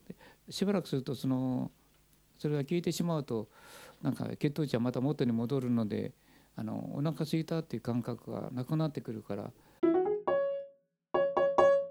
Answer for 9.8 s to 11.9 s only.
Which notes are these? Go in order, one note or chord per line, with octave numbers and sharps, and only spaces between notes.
E4
F#4
G#4
C#5
C#5
C#5
C#5